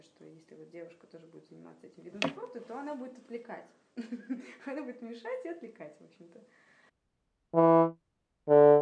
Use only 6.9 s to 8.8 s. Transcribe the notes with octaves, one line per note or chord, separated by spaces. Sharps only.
E3
D3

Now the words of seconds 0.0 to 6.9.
что если вот девушка тоже будет заниматься этим видом спорта, то она будет отвлекать. Она будет мешать и отвлекать, в общем-то.